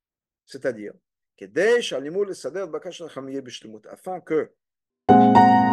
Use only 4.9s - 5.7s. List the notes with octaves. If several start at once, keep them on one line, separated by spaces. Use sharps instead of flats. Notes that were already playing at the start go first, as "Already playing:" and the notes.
A#2 G#3 C4 F#5
F#5 A#5